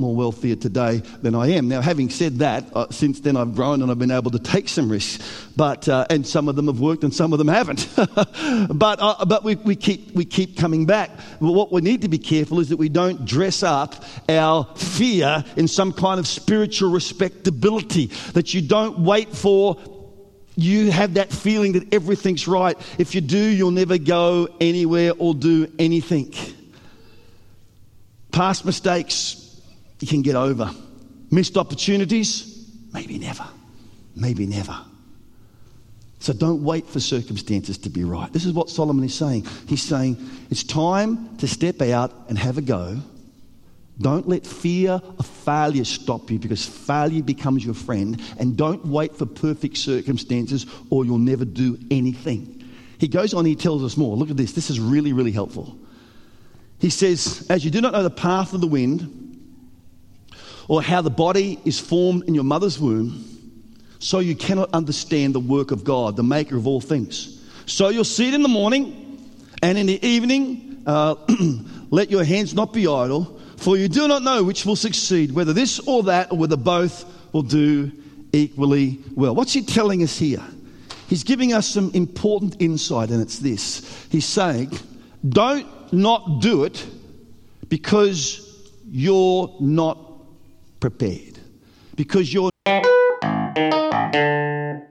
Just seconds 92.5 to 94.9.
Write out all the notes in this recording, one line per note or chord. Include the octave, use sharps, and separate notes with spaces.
G3
B4
G#1
D#3
D#4
A1
D3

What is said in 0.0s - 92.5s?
more wealthier today than I am. Now, having said that, uh, since then I've grown and I've been able to take some risks, but uh, and some of them have worked and some of them haven't. but uh, but we, we keep we keep coming back. What we need to be careful is that we don't dress up our fear in some kind of spiritual respectability. That you don't wait for you have that feeling that everything's right. If you do, you'll never go anywhere or do anything. Past mistakes, you can get over. Missed opportunities, maybe never. Maybe never. So don't wait for circumstances to be right. This is what Solomon is saying. He's saying it's time to step out and have a go. Don't let fear of failure stop you because failure becomes your friend. And don't wait for perfect circumstances or you'll never do anything. He goes on, he tells us more. Look at this. This is really, really helpful. He says, As you do not know the path of the wind or how the body is formed in your mother's womb, so you cannot understand the work of God, the maker of all things. So you'll see it in the morning and in the evening. Uh, let your hands not be idle, for you do not know which will succeed, whether this or that, or whether both will do equally well. What's he telling us here? He's giving us some important insight, and it's this. He's saying, don't not do it because you're not prepared, because you're